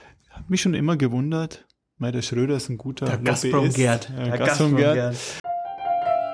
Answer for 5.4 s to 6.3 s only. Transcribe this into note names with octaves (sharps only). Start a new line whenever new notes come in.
F5
G5
G5
F5
F5
E5